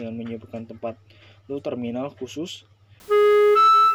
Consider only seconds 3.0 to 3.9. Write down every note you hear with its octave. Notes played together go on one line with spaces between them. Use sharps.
G#4
E6